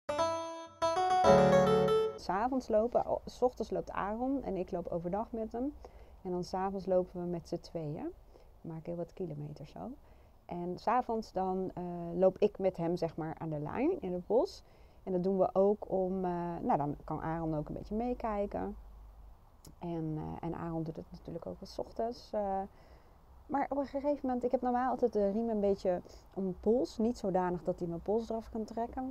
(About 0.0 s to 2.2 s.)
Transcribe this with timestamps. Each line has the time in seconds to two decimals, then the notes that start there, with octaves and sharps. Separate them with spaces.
0.09 D4
0.19 E4
0.82 E4
0.96 F#4
1.10 F#4
1.24 D2 C#3 F#3 E4
1.38 D4
1.52 C#5
1.67 A4
1.88 A4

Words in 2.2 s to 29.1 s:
s'avonds lopen, s ochtends loopt Aaron en ik loop overdag met hem. En dan s'avonds lopen we met z'n tweeën. We maken heel wat kilometer zo. En s'avonds dan uh, loop ik met hem zeg maar aan de lijn in het bos. En dat doen we ook om, uh, nou dan kan Aaron ook een beetje meekijken. En, uh, en Aaron doet het natuurlijk ook wat ochtends. Maar op een gegeven moment, ik heb normaal altijd de riem een beetje om mijn pols. Niet zodanig dat hij mijn pols eraf kan trekken,